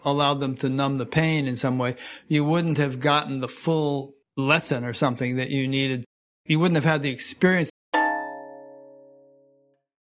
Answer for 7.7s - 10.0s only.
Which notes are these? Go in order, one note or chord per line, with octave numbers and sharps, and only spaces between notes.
C#3 D#4 F5 A5